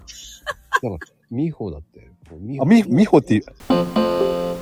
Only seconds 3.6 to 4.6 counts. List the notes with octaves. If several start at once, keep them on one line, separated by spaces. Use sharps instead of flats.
F2 F3 C4
F2 F3 A3
G4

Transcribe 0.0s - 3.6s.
ゃん。だから、美穂だって。美あ、み、美穂っていう